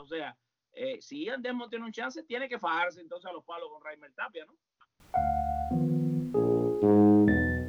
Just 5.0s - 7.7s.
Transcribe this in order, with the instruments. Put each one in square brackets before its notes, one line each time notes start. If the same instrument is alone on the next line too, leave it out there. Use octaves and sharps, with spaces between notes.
[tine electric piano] D2 F5 F#5
D#3 F3 B3
[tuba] A#1 [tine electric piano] G#4
[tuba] G#2
[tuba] B1 [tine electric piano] E2 F#3 A6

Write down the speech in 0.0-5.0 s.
O sea, eh, si Ian Desmond tiene un chance, tiene que fajarse entonces a los palos con Raimel Tapia, ¿no?